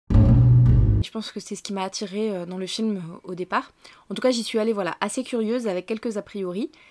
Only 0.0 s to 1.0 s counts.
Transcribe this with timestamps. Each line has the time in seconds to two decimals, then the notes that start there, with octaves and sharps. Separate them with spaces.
0.10 G1 A2
0.25 B2 C#4
0.66 G#1 D2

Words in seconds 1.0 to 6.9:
je pense que c'est ce qui m'a attiré euh, dans le film au départ. En tout cas j'y suis allée voilà assez curieuse avec quelques a priori.